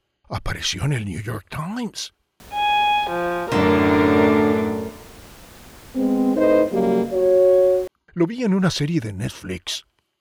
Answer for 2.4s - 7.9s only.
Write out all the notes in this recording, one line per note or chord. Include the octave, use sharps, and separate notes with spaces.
G#5
F3
F#2 A2 D3 D4 A#4
G#3 B3 C4
A2 D#4 B4 C5 D#5
C#3 F#3 G3 A#3 G4
F#4 C#5